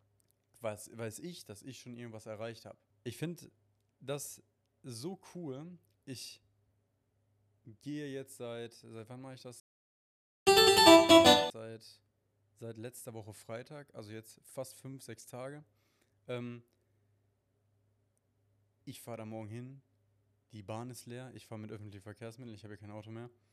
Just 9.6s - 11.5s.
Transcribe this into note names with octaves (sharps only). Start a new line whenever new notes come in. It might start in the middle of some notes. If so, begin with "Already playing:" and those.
G4
A4
G4
A4
E4 G4
C#4 E4
B3 D4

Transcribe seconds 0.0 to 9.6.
weiß, weiß ich, dass ich schon irgendwas erreicht habe. Ich finde das so cool. Ich gehe jetzt seit, seit wann mache ich das?